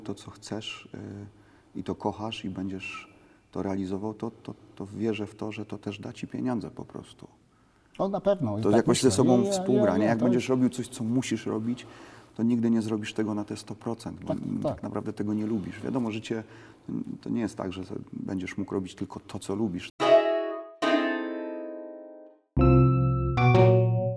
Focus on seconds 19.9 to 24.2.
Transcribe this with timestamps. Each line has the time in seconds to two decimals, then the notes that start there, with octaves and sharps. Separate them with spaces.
20.00 E4 F#4 G#4 B4 D#5 E5
20.82 C4 D#4 E4 G#4 A4
22.57 C2 F3 E6
23.37 B2 F#4 D6
23.55 A#2 F#3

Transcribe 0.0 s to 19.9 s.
to, co chcesz yy, i to kochasz i będziesz to realizował, to, to, to wierzę w to, że to też da ci pieniądze po prostu. No na pewno. i To tak jakoś ze myślę. sobą Ja- współgra, ja- nie? ja- Jak to będziesz robił coś, co musisz robić, to nigdy nie zrobisz tego na te 100%, bo Tak, tak, tak. naprawdę tego nie lubisz. Wiadomo, życie to nie jest tak, że będziesz mógł robić tylko to, co lubisz,